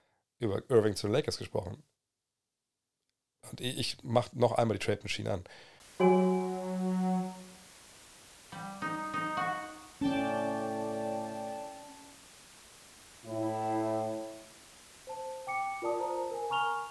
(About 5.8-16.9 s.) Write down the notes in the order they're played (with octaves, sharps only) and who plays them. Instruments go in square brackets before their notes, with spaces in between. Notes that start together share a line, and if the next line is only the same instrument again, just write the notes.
[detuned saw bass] F#3 [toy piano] F#4 C#5 G#5
[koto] G3
D#4
D#4
F#4
[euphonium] A2 [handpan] C#4 [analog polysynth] D5 G5 A5
[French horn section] A2 E4
[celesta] C5 A5
G5 D6 C#7
F4 A#4 D5 A5 D#6
C5 A5 A#5
A#4 G#5
G#5 A#5 C#6 F6 F7 G7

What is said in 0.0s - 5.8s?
über Irving zu den Lakers gesprochen. Und ich mache noch einmal die Trade Machine an.